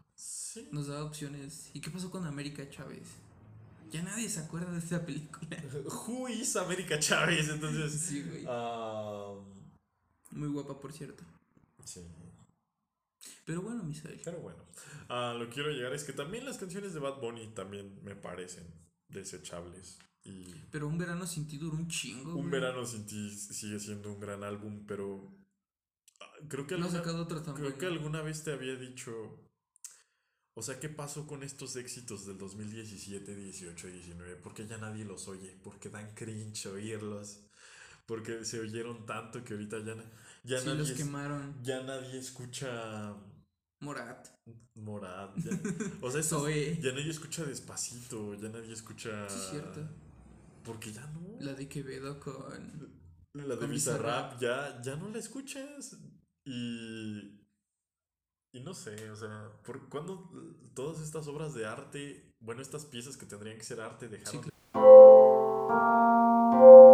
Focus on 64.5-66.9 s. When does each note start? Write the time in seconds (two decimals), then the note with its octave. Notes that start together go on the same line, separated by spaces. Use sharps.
64.74 C3 A3 B5
65.69 A#3
66.52 C3